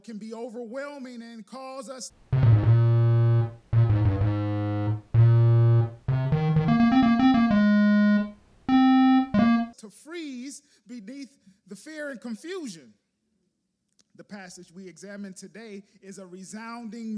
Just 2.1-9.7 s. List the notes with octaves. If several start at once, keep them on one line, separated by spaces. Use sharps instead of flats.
C3
A#2
G#2
A#2
A#2
G#2
G2
G#2
A#2
C3
D#3
D#3
A#3
A#3
C4
A#3
C4
A#3
G#3
C4
G#3
A#3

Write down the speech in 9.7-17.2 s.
to freeze beneath the fear and confusion. The passage we examine today is a resounding